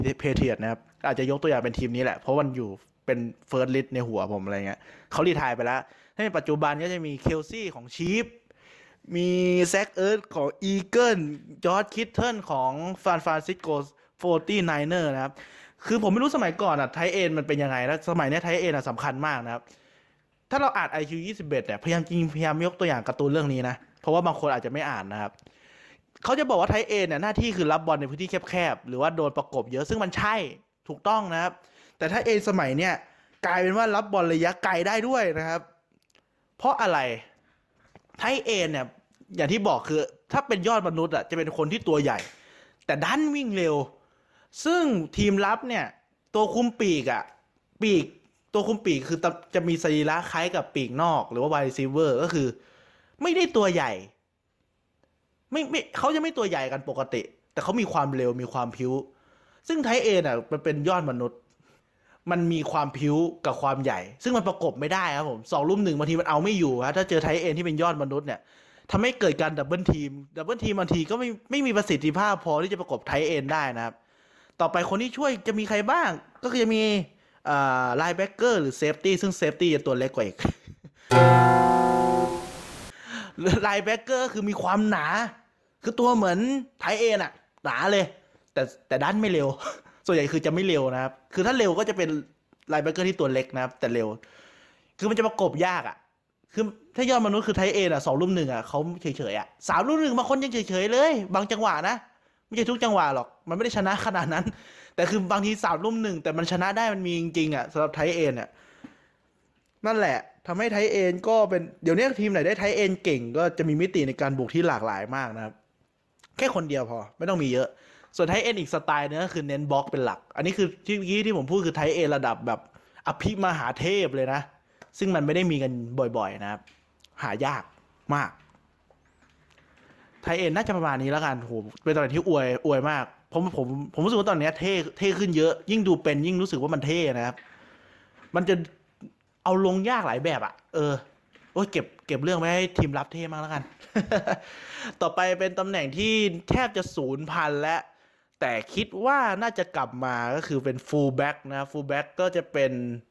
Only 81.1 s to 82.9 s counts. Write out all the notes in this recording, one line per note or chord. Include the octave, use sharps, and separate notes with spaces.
B2 F3